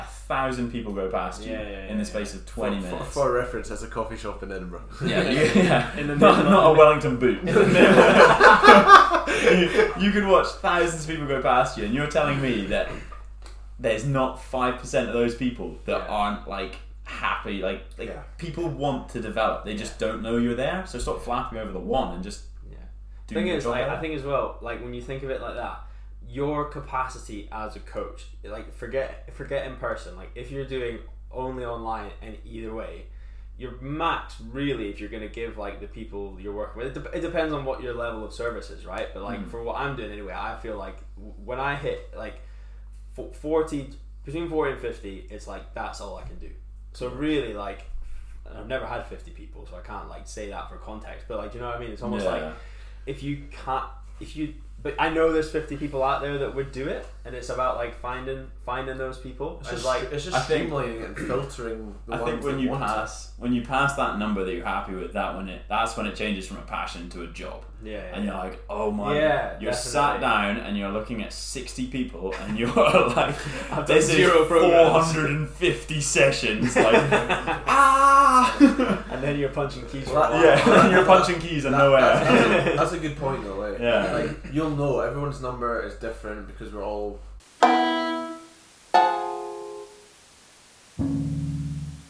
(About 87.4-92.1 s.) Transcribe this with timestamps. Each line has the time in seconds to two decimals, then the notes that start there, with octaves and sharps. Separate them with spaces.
87.63 B3 E4 G5
88.94 F3 G#4 F#5 A5
90.99 D1 A1 C#4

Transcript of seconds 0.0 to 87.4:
thousand people go past you Yeah, yeah, in the yeah, space of twenty for, minutes. For, for reference, there's a coffee shop in Edinburgh. yeah, you, yeah. In the not, middle not a Wellington boot. you, you could watch thousands of people go past you, and you're telling me that there's not five percent of those people that Yeah. aren't like happy. Like, like Yeah. people want to develop, they just don't know you're there. So stop flapping over the one and just Yeah. do thing your is, job like, I think as well, like when you think of it like that, your capacity as a coach, like forget forget in person. Like if you're doing only online and either way, your max really, if you're going to give like the people you're working with, it, dep- it depends on what your level of service is, right? But like Mm. for what I'm doing anyway, I feel like w- when I hit like forty between forty and fifty, it's like that's all I can do. So really, like. I've never had 50 people, so I can't like say that for context. But like, do you know what I mean? It's almost Yeah. like if you can't if you but I know there's 50 people out there that would do it, and it's about like finding finding those people. It's and just, like it's just think- streamlining and filtering the I ones think when you want it. pass when you pass that number that you're happy with, that when it that's when it changes from a passion to a job. yeah, yeah. And you're like, oh my! Yeah, you're definitely. sat down and you're looking at sixty people, and you're like, I've done this is zero four programs. hundred and fifty sessions. Like, ah! and then you're punching keys. Well, that- while. yeah, you're punching keys and That- nowhere. That's, that's, a, that's a good point though. Like, Yeah. like you'll know everyone's number is different because we're all